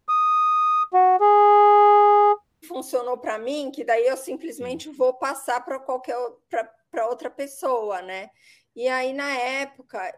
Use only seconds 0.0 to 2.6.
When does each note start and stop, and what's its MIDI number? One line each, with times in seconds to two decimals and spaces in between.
0.09 0.83 87
0.94 1.16 66
1.20 2.32 68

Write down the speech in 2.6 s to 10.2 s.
funcionou para mim, que daí eu simplesmente vou passar para qualquer para outra pessoa, né? E aí, na época,